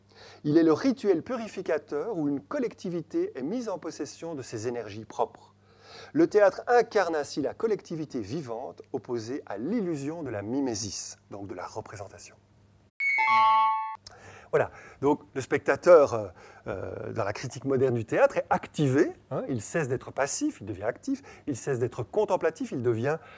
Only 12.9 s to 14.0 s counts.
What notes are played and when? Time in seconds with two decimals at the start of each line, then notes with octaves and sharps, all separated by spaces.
13.00 C#7
13.09 C7
13.18 A5
13.27 C#6
13.37 B6